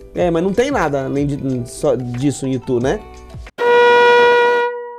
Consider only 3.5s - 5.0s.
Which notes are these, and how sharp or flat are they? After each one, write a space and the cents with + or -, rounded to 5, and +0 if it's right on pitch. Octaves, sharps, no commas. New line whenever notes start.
B4 -45